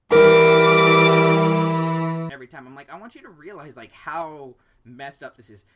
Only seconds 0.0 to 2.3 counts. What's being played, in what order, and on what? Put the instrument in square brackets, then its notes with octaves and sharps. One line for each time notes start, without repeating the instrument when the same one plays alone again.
[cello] E3 [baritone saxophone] G3 [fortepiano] A#4 [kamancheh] D6